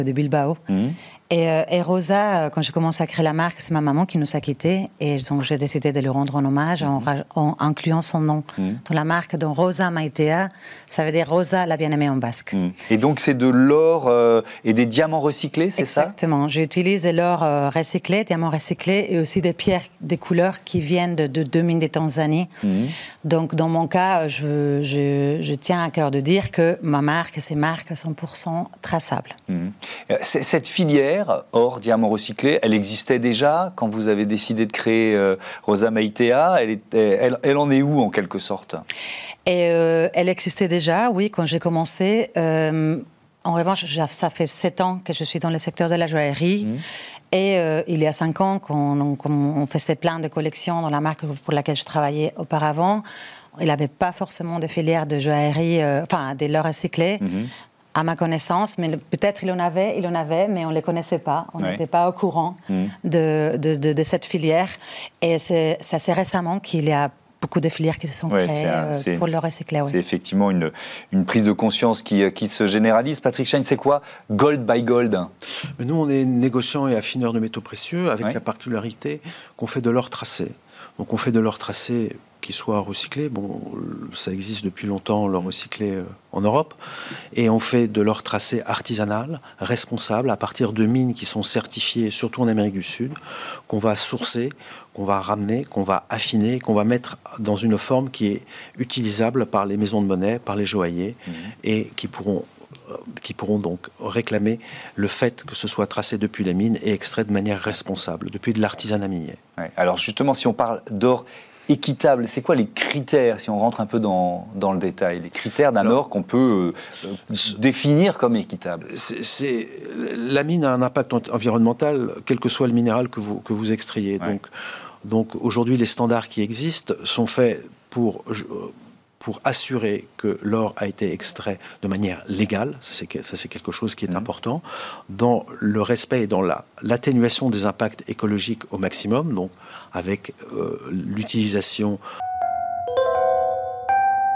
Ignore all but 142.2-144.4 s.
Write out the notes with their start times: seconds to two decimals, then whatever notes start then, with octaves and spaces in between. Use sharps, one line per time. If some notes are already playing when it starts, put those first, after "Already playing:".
Already playing: F#5
142.42 F5
142.88 B4
142.97 C5
143.06 E5
143.15 F#5
143.89 G5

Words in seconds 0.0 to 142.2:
de Bilbao. Mmh. Euh, et, Rosa, euh, quand j'ai commencé à créer la marque, c'est ma maman qui nous a quittés. Et donc, j'ai décidé de lui rendre un hommage en, mhm. incluant son nom mhm. dans la marque. Donc, Rosa Maitea, ça veut dire Rosa, la bien-aimée en basque. Mhm. Et donc, c'est de l'or euh, et des diamants recyclés, c'est ça? Exactement. J'utilise l'or recyclé, diamants recyclés et aussi des pierres, des couleurs qui viennent de, deux mines de Tanzanie. Donc, dans mon cas, je, je, je, tiens à cœur de dire que ma marque, c'est marque 100% traçable. Cette filière, or diamant recyclé, elle existait déjà quand vous avez décidé de créer euh, Rosa Maitea? Elle, elle, en est où en quelque sorte? Et euh, Elle existait déjà, oui, quand j'ai commencé. Euh, en revanche, ça fait sept ans que je suis dans le secteur de la joaillerie. Mmh. Et il y a cinq ans, qu'on on, faisait plein de collections dans la marque pour laquelle je travaillais auparavant, il n'avait pas forcément de filière de joaillerie, enfin des leurres recyclés. Mmh à ma connaissance, mais peut-être il en avait, il en avait, mais on ne les connaissait pas. On n'était pas au courant mm. de, de, de, cette filière. Et c'est assez récemment qu'il y a beaucoup de filières qui se sont créées euh, pour le recycler. C'est effectivement une, une, prise de conscience qui, euh, qui se généralise. Patrick Schein, c'est quoi Gold by Gold? Nous, on est négociants et affineurs de métaux précieux avec la particularité qu'on fait de l'or tracé. Donc on fait de l'or tracé qui soit recyclé. Bon, ça existe depuis longtemps, l'or recyclé euh, en Europe. Et on fait de l'or tracé artisanal, responsable, à partir de mines qui sont certifiées, surtout en Amérique du Sud, qu'on va sourcer, qu'on va ramener, qu'on va affiner, qu'on va mettre dans une forme qui est utilisable par les maisons de monnaie, par les joailliers, mmh. et qui pourront qui pourront donc réclamer le fait que ce soit tracé depuis la mine et extrait de manière responsable, depuis de l'artisanat minier. Alors justement, si on parle d'or équitable, c'est quoi les critères, si on rentre un peu dans, dans le détail, les critères d'un or qu'on peut euh, définir comme équitable? C'est, La mine a un impact environnemental, quel que soit le minéral que vous, que vous extrayez. Donc, donc aujourd'hui, les standards qui existent sont faits pour pour assurer que l'or a été extrait de manière légale, ça c'est quelque chose qui est mmh. important, dans le respect et dans l'atténuation des impacts écologiques au maximum, donc avec euh, l'utilisation